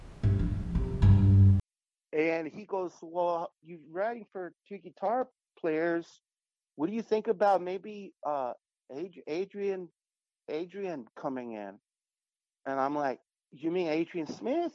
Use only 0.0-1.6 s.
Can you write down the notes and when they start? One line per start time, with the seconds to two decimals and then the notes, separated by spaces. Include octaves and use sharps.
0.23 G2
0.39 F3
0.75 C3
1.02 G2